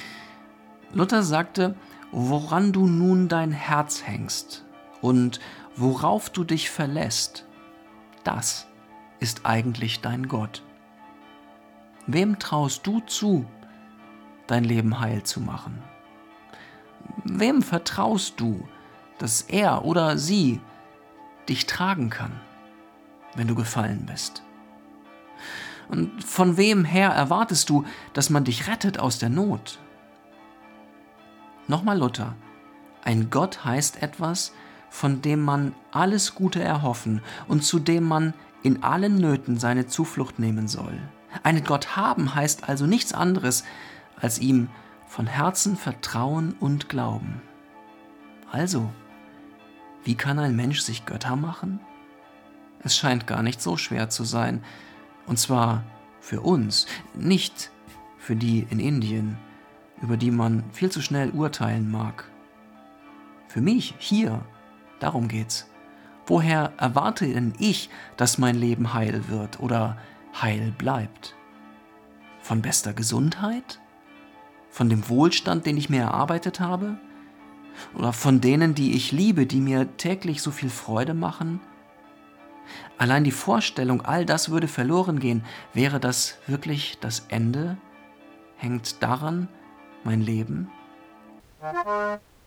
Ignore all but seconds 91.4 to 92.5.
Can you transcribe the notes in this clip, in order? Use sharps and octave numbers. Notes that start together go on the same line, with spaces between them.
D#3
F4
G#3